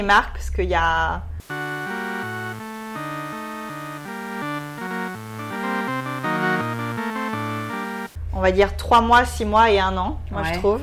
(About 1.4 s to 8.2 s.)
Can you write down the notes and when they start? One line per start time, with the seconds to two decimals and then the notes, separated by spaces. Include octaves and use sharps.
1.49 D3 F#4
1.86 G3 A#3
2.22 A2
2.60 A3
2.95 D3 D#4
3.32 A3
3.69 D3
4.05 G3 A#3
4.41 D3 D4
4.78 F#3 A#3
4.91 A#3
5.14 A2
5.39 D4
5.50 G3 A#3
5.63 C4
5.87 C3 C4
6.06 D4
6.23 D#3 F#3 A#3 D#4
6.42 F#4
6.60 A#2 D#4
6.79 D4
6.97 A3 A#3
7.15 C4
7.33 A2 D4
7.70 G3 A#3